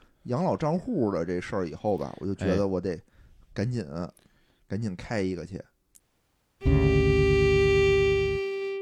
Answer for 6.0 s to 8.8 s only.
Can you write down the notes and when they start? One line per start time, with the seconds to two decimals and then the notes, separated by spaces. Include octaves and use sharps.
6.65 G#1 D2 C#3 G4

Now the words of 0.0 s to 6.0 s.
养老账户的这事儿以后吧，我就觉哎得我得赶紧赶紧开一个去。